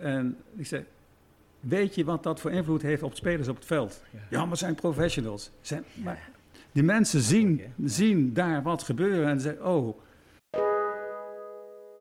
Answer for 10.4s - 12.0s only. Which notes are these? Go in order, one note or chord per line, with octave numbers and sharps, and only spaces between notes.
G#4 B4 D#5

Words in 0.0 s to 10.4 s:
En ik zeg, weet je wat dat voor invloed heeft op spelers op het veld? Ja. Ja, maar zijn professionals. Zijn, Ja. maar die mensen zien, zien daar wat gebeuren en zeggen, oh,